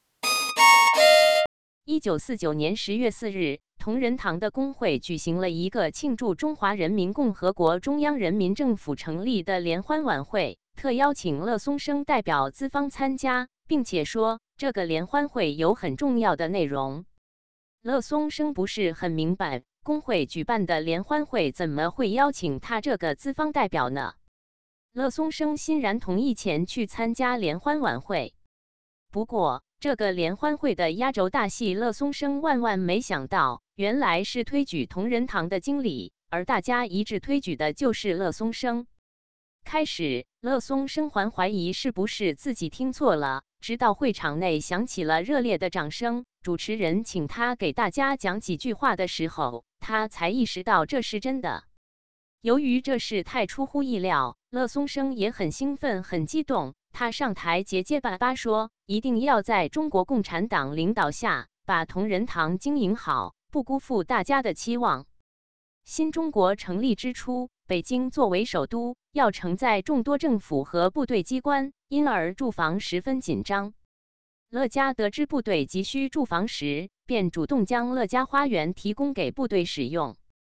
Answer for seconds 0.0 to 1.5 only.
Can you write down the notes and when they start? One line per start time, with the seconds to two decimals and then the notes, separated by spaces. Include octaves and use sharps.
0.23 D#6
0.57 A#5 C#6
0.95 D#5 F5